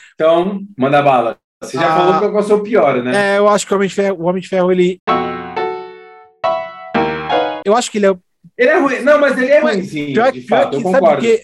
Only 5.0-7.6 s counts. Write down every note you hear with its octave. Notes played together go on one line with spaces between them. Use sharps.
F2 B2 F#4 F#5 C#6 E6
F#4 A4
E5 F#5 B5 C#6
D#2 A#3 E4
D#4 B4 C#5 F5 F#5 G#5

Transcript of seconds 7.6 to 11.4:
Eu acho que ele é. Ele é ruim. Não, mas ele é ruimzinho. Pior, de pior fato, que, eu concordo.